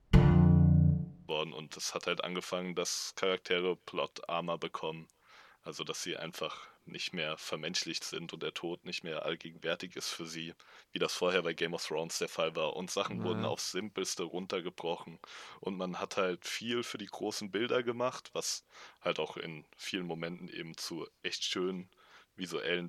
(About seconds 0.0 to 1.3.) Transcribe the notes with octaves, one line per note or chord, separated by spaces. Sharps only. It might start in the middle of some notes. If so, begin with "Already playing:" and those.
F2 D3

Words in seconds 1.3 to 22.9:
worden. Und das hat halt angefangen, dass Charaktere Plot-Armor bekommen. Also, dass sie einfach nicht mehr vermenschlicht sind und der Tod nicht mehr allgegenwärtig ist für sie, wie das vorher bei Game of Thrones der Fall war. Und Sachen Ja. wurden aufs Simpelste runtergebrochen. Und man hat halt viel für die großen Bilder gemacht, was halt auch in vielen Momenten eben zu echt schönen visuellen